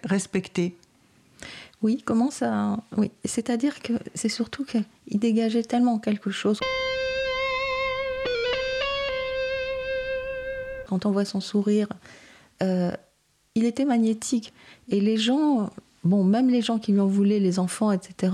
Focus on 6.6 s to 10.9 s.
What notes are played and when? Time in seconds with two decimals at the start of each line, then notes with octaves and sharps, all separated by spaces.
6.62 C5
8.26 B4
8.35 A#4
8.44 B4
8.53 C5
8.81 C#5
9.09 C5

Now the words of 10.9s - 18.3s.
quand on voit son sourire. Euh, il était magnétique. Et les gens, bon, même les gens qui lui en voulaient, les enfants, etc.,